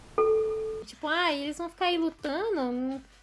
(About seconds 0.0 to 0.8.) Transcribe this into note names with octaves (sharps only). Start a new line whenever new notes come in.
A4